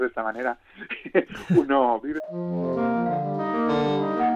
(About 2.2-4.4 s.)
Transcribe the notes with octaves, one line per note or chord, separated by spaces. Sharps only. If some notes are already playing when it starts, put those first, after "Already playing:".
Already playing: D#5
F3
F2
C3
A#3
F3
D3 F5
G3
D#4
A#3
D3
G3
D#4
A#3
F#5